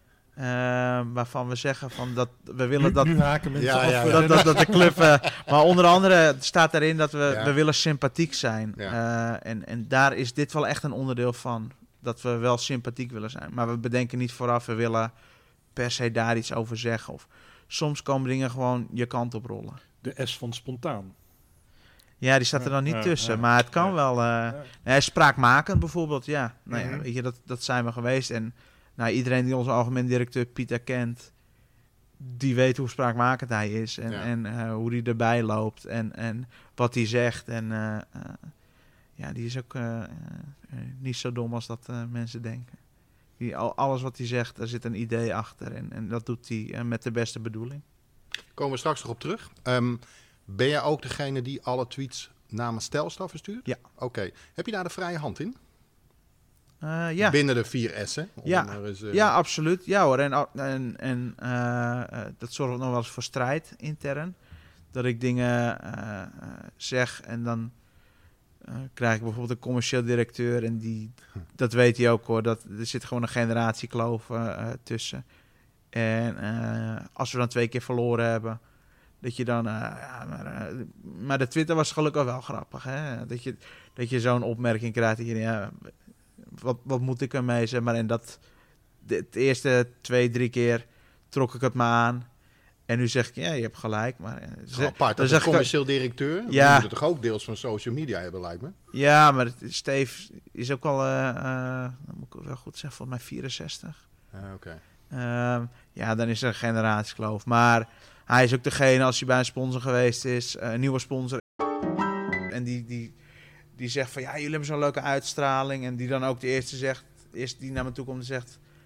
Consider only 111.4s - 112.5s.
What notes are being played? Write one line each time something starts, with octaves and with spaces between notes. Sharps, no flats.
D4 G#4 A4 G5 C#6
E3 F#3 D#4
G3 A#5 B5 E6 G6
F#2 B6